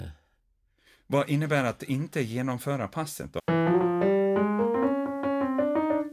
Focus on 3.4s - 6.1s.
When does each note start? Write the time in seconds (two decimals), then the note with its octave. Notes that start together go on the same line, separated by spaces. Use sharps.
3.48 E3
3.66 F3
3.73 F#3
3.81 F3
4.01 G3
4.36 G#3
4.59 A#3
4.74 C4
4.82 C#4
5.06 C#4
5.23 C#4
5.41 C4
5.58 D4
5.75 D#4
5.90 D4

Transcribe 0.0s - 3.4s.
Vad innebär att inte genomföra passet då?